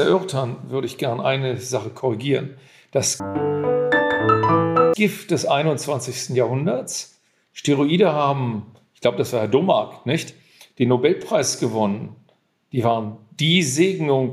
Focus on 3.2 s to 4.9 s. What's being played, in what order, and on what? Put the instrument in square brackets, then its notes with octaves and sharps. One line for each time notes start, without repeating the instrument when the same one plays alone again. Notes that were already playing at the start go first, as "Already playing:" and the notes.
Already playing: [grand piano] G2
D3
B3
D4 A6
A6
A2
E6
B5
E3 D6
B3 E6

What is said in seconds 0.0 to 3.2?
erörtern, würde ich gern eine Sache korrigieren. Das